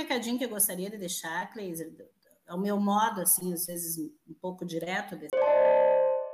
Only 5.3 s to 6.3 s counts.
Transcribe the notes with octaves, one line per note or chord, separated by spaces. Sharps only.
C5 D5 D#5 A5